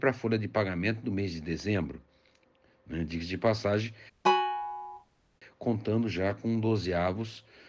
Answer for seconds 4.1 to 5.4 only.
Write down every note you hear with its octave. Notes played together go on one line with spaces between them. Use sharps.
F#4 G#5 B5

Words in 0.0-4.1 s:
para a folha de pagamento do mês de dezembro. Né? Diga de passagem,